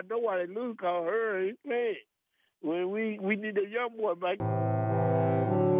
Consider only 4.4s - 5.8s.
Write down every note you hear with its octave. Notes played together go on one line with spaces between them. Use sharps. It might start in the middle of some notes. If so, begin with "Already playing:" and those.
Already playing: A2 C3 E3
C3 E3
D3 F#3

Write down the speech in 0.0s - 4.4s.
know why they lose because Herro ain't playing. When we we need a young boy back